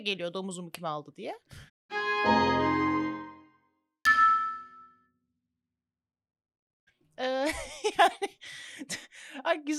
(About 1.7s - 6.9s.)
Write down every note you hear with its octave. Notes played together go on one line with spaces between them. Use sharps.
G#4 G#5 C6
F1 D#5 A#5
D#4 C6
E6 A6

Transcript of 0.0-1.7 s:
geliyor domuzumu kim aldı diye.